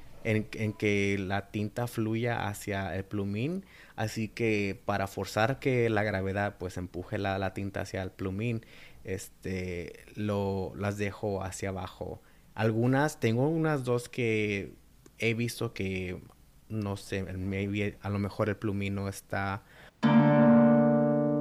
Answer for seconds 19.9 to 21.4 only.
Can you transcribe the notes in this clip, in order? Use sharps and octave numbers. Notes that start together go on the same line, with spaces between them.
D3 A#3